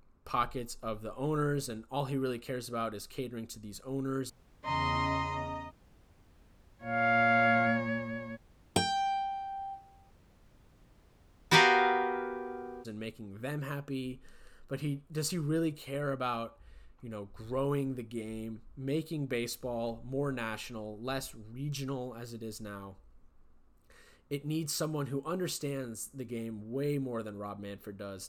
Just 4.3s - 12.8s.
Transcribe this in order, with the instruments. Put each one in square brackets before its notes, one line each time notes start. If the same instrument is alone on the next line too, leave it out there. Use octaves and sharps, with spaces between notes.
[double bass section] E2 C#3 C#4 [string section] D#5 [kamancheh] A#5 [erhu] C6
[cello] A#2 C#5 [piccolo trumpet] F5
[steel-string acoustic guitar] G5
[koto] B3 F#4 G4 A#4 B4 F5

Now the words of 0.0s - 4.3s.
pockets of the owners and all he really cares about is catering to these owners